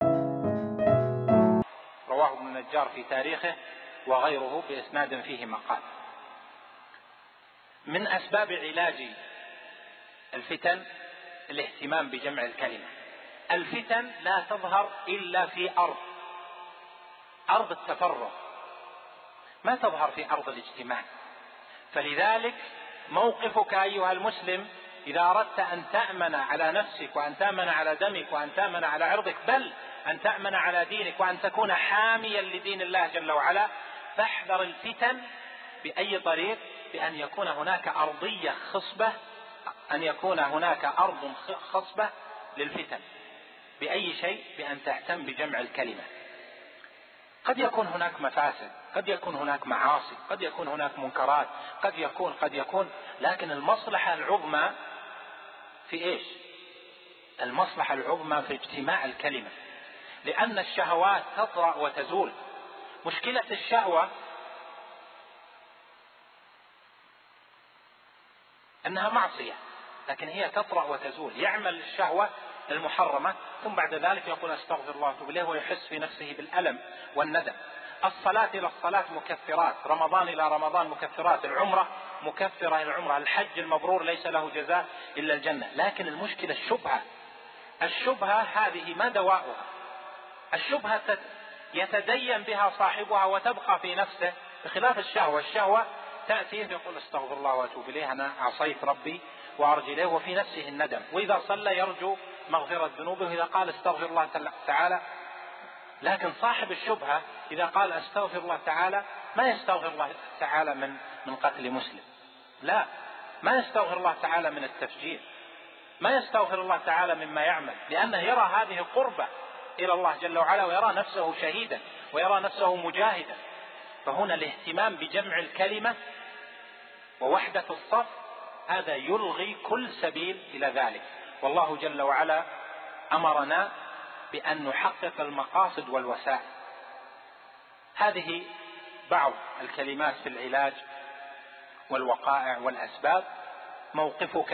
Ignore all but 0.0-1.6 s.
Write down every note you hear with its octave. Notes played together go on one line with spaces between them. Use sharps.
C#3 E3 G#3 E5
A2 G#3 D#5
D#5
B2 G#3 E5
A2 F#3 A3 E5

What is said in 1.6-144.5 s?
رواه ابن النجار في تاريخه وغيره بإسناد فيه مقال. من أسباب علاج الفتن الاهتمام بجمع الكلمة. الفتن لا تظهر إلا في أرض أرض التفرغ. ما تظهر في أرض الاجتماع. فلذلك موقفك أيها المسلم إذا أردت أن تأمن على نفسك وأن تأمن على دمك وأن تأمن على عرضك بل أن تأمن على دينك وأن تكون حاميا لدين الله جل وعلا فاحذر الفتن بأي طريق؟ بأن يكون هناك أرضية خصبة أن يكون هناك أرض خصبة للفتن. بأي شيء؟ بأن تهتم بجمع الكلمة. قد يكون هناك مفاسد قد يكون هناك معاصي قد يكون هناك منكرات قد يكون قد يكون لكن المصلحة العظمى في إيش؟ المصلحة العظمى في اجتماع الكلمة. لأن الشهوات تطرأ وتزول. مشكلة الشهوة أنها معصية لكن هي تطرأ وتزول. يعمل الشهوة المحرمة ثم بعد ذلك يقول أستغفر الله وأتوب إليه ويحس في نفسه بالألم والندم. الصلاة إلى الصلاة مكفرات رمضان إلى رمضان مكفرات العمرة مكفرة إلى العمرة. الحج المبرور ليس له جزاء إلا الجنة. لكن المشكلة الشبهة الشبهة هذه ما دواؤها؟ الشبهة يتدين بها صاحبها وتبقى في نفسه بخلاف الشهوة. الشهوة تأتي يقول استغفر الله وأتوب إليه أنا عصيت ربي وأرجو إليه وفي نفسه الندم. وإذا صلى يرجو مغفرة ذنوبه وإذا قال استغفر الله تعالى لكن صاحب الشبهة إذا قال استغفر الله تعالى ما يستغفر الله تعالى من من قتل مسلم. لا ما يستغفر الله تعالى من التفجير. ما يستغفر الله تعالى مما يعمل لأنه يرى هذه قربة إلى الله جل وعلا ويرى نفسه شهيدا ويرى نفسه مجاهدا. فهنا الاهتمام بجمع الكلمة ووحدة الصف هذا يلغي كل سبيل إلى ذلك. والله جل وعلا أمرنا بأن نحقق المقاصد والوسائل. هذه بعض الكلمات في العلاج والوقائع والأسباب. موقفك